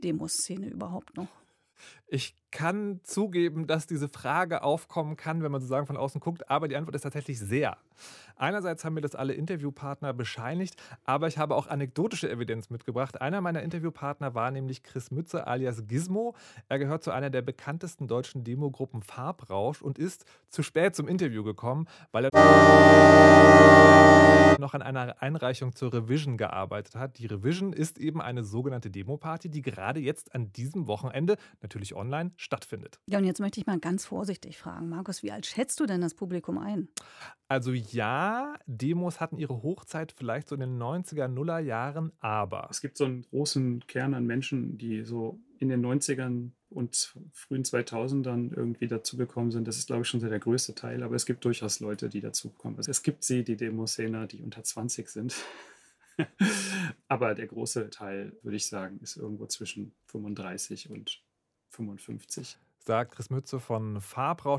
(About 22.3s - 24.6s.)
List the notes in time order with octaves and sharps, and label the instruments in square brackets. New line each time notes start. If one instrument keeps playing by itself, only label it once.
[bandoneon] F#2 D#3 D4 G4 D#5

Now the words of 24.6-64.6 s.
noch an einer Einreichung zur Revision gearbeitet hat. Die Revision ist eben eine sogenannte Demoparty, die gerade jetzt an diesem Wochenende, natürlich online, stattfindet. Ja, und jetzt möchte ich mal ganz vorsichtig fragen fragen. Markus, wie alt schätzt du denn das Publikum ein? Also ja, Demos hatten ihre Hochzeit vielleicht so in den 90er, Nuller Jahren, aber. Es gibt so einen großen Kern an Menschen, die so in den 90ern und frühen 2000ern irgendwie dazugekommen sind. Das ist, glaube ich, schon so der größte Teil, aber es gibt durchaus Leute, die dazukommen. Also es gibt sie, die Demoszene, die unter 20 sind. aber der große Teil, würde ich sagen, ist irgendwo zwischen 35 und 55 sagt Chris Mütze von Farbrauch,